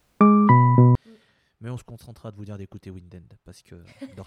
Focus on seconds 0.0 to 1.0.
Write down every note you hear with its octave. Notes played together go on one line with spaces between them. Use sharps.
G#3 D6
B2 B5
B2